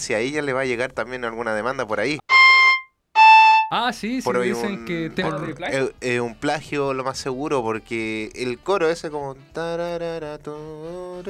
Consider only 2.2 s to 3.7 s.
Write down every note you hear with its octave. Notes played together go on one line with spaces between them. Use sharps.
C6
A5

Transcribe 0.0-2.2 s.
Si a ella le va a llegar también alguna demanda por ahí.